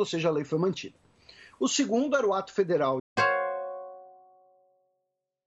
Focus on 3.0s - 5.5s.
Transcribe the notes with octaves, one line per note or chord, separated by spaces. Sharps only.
F#4 C5 C#5 F5